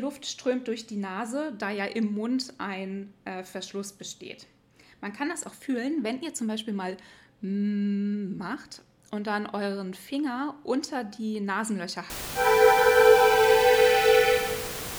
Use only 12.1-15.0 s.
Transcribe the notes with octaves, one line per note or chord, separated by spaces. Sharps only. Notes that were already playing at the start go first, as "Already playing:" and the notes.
A4 B4 G5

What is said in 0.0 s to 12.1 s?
Luft strömt durch die Nase, da ja im Mund ein äh, Verschluss besteht. Man kann das auch fühlen, wenn ihr zum Beispiel mal macht und dann euren Finger unter die Nasenlöcher